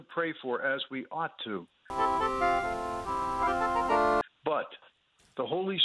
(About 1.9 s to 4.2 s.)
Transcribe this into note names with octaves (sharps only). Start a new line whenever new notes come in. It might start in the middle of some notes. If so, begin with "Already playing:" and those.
Already playing: C4 E4 G4
A4 A5
C4 G4 A4 A5
F4 F5
A3 C4 F4
C4 E4 G4
F5
C4 F4 G4 G5
A4 A5
A#4 A#5
A3 D4 F4 A#4 A#5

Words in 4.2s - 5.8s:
But the Holy